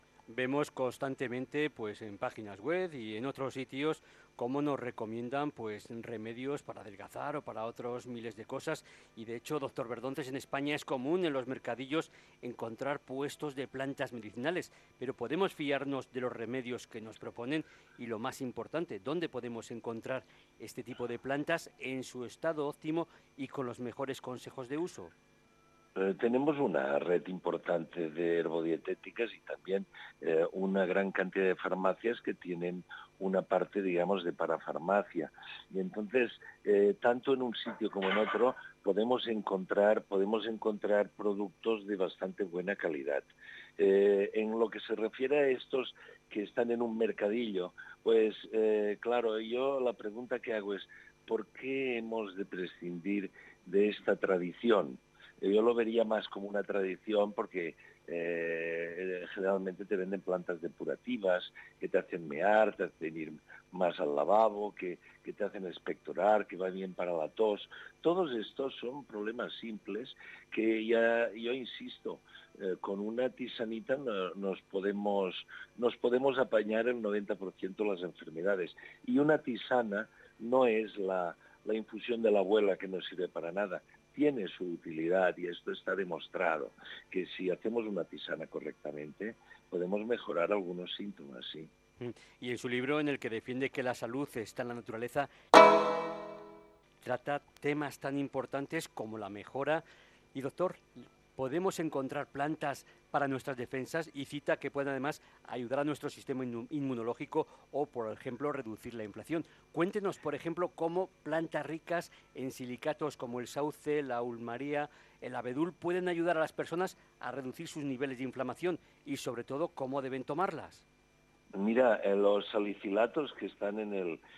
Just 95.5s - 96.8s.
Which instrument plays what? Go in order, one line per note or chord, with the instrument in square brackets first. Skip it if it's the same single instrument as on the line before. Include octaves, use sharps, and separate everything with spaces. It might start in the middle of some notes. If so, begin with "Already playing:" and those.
[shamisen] E3 G#3 E4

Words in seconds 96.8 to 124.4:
trata temas tan importantes como la mejora. Y doctor, podemos encontrar plantas para nuestras defensas y cita que pueden además ayudar a nuestro sistema inmunológico o, por ejemplo, reducir la inflación. Cuéntenos, por ejemplo, cómo plantas ricas en silicatos como el sauce, la ulmaría, el abedul pueden ayudar a las personas a reducir sus niveles de inflamación y, sobre todo, cómo deben tomarlas. Mira, eh, los salicilatos que están en el,